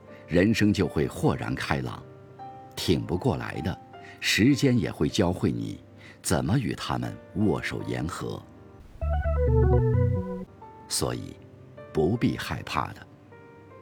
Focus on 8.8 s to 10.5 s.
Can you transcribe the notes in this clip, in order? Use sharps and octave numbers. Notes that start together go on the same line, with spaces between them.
D2 E5
F#5
D2 E5
B4
B2 A4
F#4
B2 B4
A4
F#2 B4
F#3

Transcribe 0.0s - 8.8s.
人生就会豁然开朗；挺不过来的，时间也会教会你怎么与他们握手言和。